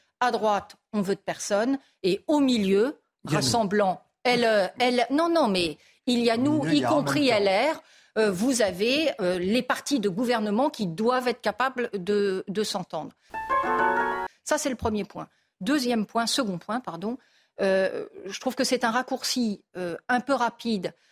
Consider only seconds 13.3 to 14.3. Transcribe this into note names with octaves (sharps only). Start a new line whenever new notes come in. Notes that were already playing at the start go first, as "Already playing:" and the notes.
A5
C5 C#5 C#6
F3 B3 A4
F#3 C#5 F#5
A#4 G#5
B5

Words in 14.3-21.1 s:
Ça, c'est le premier point. Deuxième point, second point, pardon. euh, je trouve que c'est un raccourci euh, un peu rapide